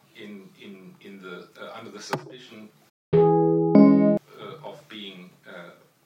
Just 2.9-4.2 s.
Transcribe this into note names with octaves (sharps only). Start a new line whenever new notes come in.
E3 G#4
G#3 C#4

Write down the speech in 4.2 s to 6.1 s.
uh, of being uh,